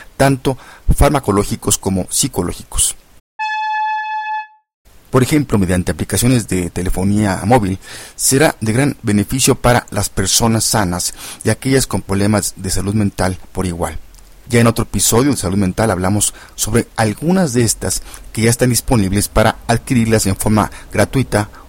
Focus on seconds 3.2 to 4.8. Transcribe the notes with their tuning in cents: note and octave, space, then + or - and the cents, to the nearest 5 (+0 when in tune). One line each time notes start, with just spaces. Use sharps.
A5 -35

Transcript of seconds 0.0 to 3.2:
tanto farmacológicos como psicológicos.